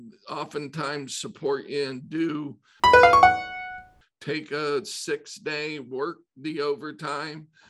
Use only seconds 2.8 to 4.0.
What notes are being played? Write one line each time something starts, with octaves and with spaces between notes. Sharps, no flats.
B5
B4
F5
C#6
F#5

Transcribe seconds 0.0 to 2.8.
oftentimes support you and do